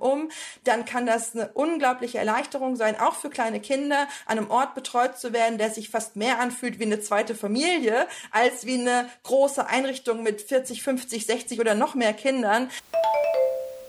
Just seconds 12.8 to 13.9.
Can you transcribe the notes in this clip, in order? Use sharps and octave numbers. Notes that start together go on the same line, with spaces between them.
E5
A5
D5
E5
C5